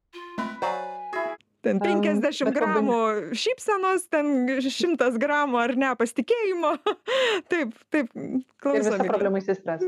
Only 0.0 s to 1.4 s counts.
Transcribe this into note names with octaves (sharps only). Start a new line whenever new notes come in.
F4
G#3 A3 C4 B4
F#3 C5 D5 F5 G#5
E4 F#4 G#4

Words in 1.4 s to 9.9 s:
ten penkiasdešimt gramų šypsenos, ten šimtas gramų ar ne pasitikėjimo. taip, taip, klausom. Ir problemai įsispręs.